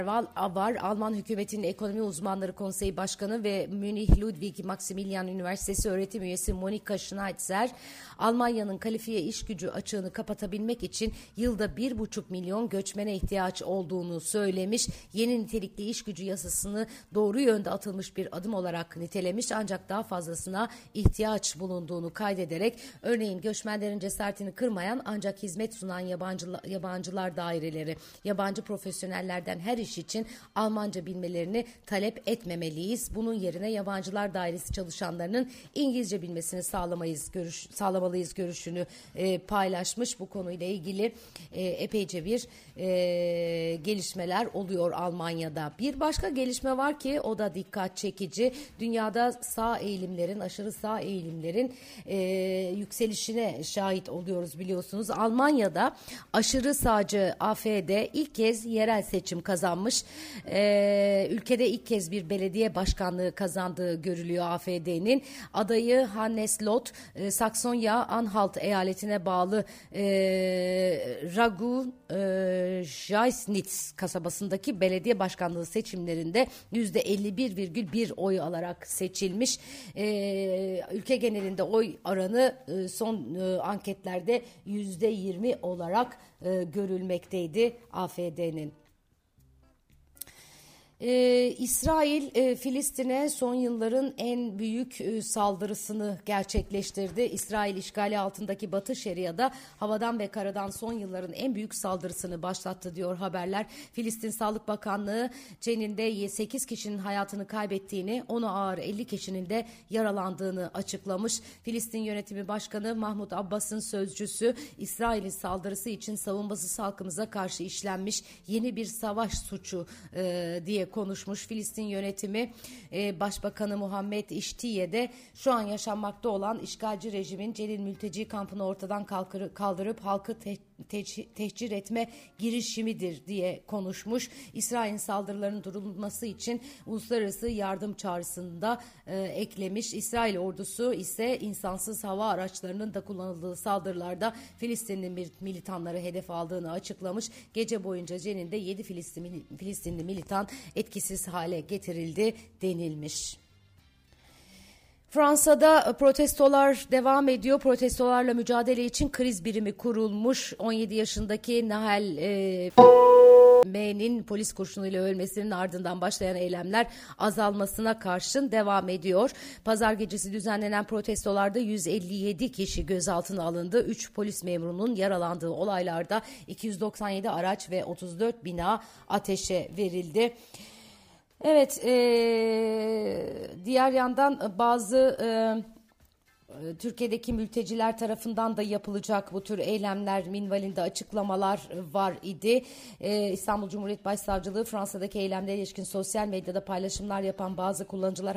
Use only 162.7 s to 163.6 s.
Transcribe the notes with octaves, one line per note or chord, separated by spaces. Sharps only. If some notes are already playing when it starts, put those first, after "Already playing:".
B3 B4